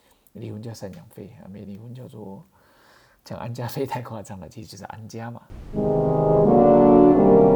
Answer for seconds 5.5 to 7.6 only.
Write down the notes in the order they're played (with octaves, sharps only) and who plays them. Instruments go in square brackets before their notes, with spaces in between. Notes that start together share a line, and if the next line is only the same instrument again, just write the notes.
[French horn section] E2 C3 D#3 G#3
D3 F#3 A#3 D4 F#4
C3 D#3 G3 A#3 C#4